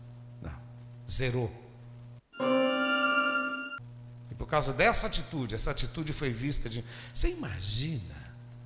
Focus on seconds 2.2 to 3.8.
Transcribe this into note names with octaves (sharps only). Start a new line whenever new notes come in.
C4 C5 D5 F6